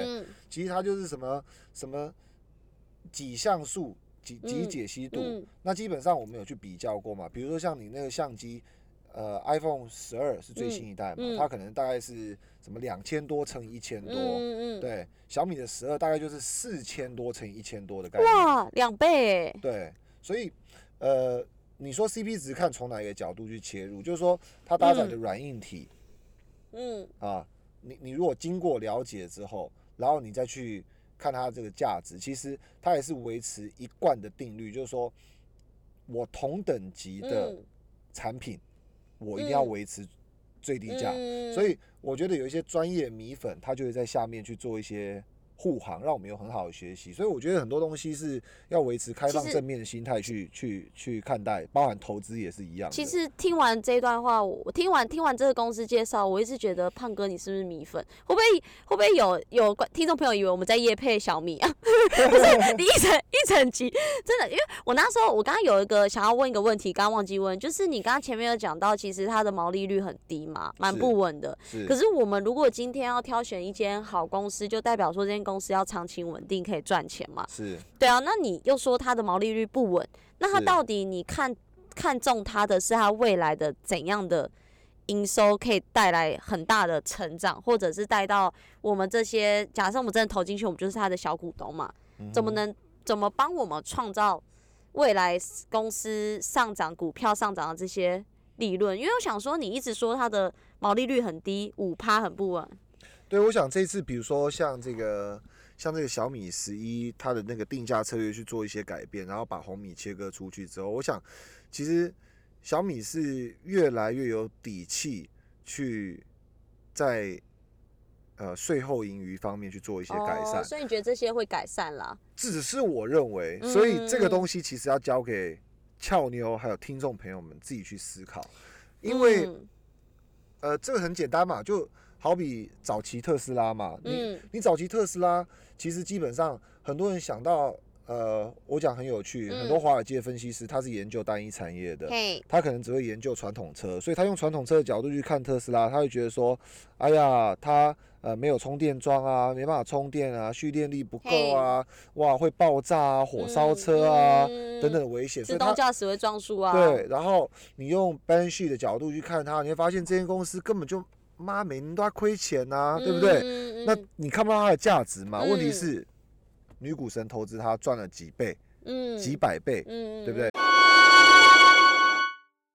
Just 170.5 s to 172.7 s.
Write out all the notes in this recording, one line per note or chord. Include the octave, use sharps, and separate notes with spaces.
C#6 F#6